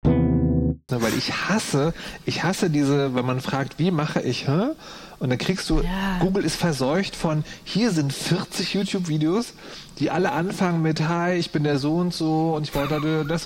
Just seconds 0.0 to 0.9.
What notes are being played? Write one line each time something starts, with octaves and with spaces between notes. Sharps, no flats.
D#2 C3 E3 B3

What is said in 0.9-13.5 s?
ne? weil ich hasse, ich hasse diese, wenn man fragt, wie mache ich, hä? Und dann kriegst du, Ja. Google ist verseucht von, hier sind 40 YouTube-Videos, die alle anfangen mit, hi, ich bin der so und so und ich wollte das